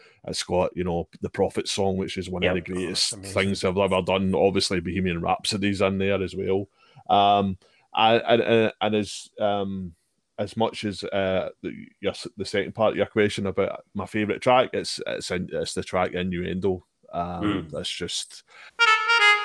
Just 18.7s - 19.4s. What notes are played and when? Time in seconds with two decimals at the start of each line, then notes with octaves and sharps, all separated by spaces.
18.80 A#4
18.86 A4
19.08 A#4
19.20 G#4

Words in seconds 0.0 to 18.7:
It's got you know the Prophet song, which is one Yep. of the greatest Oh, things I've ever done. Obviously, Bohemian Rhapsody's in there as well. Um, and and, and as um, as much as uh, the, your, the second part of your question about my favourite track, it's it's in, it's the track Innuendo. Um, That's just